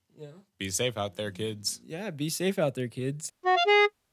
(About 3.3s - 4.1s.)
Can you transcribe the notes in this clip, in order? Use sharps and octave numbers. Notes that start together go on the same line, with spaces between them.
F#4
F5
G#4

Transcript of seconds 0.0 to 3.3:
yeah. Be safe out there, kids Yeah, be safe out there, kids.